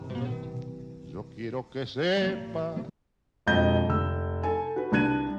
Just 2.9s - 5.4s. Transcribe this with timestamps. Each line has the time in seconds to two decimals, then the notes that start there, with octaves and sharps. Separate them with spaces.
3.46 E1 F2 D#5 G6
3.89 F1 E6
4.43 A4 G#5
4.76 F#4 B4
4.92 C2 D4 F#6 G#6 D#7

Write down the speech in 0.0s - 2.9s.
Yo quiero que sepa